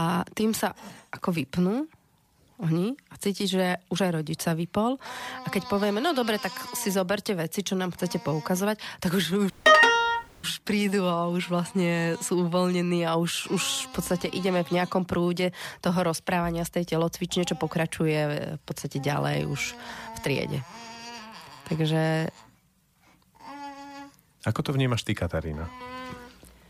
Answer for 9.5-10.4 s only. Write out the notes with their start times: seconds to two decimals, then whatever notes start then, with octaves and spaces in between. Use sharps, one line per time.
9.66 D#5
9.74 A#5
9.83 A#4